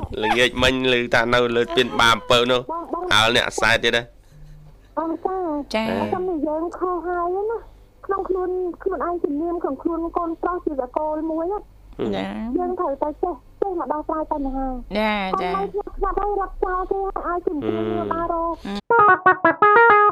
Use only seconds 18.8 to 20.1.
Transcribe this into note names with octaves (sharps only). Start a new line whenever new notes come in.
A#4
G#4
F#4
F#4
E4
G#4
A#4
G#4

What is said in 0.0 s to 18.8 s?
ល្ងាចមិញឮថានៅលើពៀនបាអំពើនោះបងបងហើលអ្នកខ្សែទៀតណាបងតាចាចាំតែយើងខុសហើយណាក្នុងខ្លួនខ្លួនឯងជំនាញក្នុងខ្លួនកូនប្រុសជាតកូលមួយណាចាយើងត្រូវតែចេះចេះមកដោះស្រាយបញ្ហាចាអត់ចាឲ្យស្ងាត់ស្ងាត់ឲ្យរត់ចោលទេឲ្យជំនាញមកដើររក